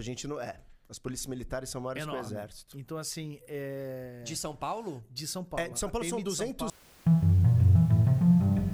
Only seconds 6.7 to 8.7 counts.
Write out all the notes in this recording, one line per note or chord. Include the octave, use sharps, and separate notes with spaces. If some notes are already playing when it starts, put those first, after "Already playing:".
E3
F#2
A#2
F#2
E3
A2
C3
F3
G2
F1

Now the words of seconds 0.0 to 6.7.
gente não é. As polícias militares são maiores enorme. que o exército. Então assim, é De São Paulo? de São Paulo. É, de São Paulo são PM de São 200